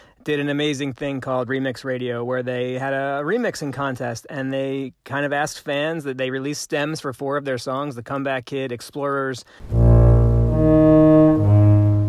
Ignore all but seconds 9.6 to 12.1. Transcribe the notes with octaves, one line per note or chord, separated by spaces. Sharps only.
A#1
D#3
G#2